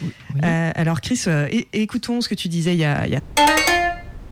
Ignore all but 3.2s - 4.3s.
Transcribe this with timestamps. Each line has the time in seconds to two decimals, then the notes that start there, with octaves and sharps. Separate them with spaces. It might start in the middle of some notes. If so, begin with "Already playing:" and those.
3.37 D4
3.47 D#4
3.57 C#5
3.67 F4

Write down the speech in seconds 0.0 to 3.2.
Euh, alors Chris, euh, écoutons ce que tu disais il y a, il y a